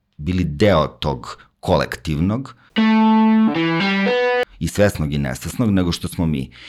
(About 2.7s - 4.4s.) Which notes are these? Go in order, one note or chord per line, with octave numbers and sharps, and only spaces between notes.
A3
D3
E3
G3
B3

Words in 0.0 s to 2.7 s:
bili deo tog kolektivnog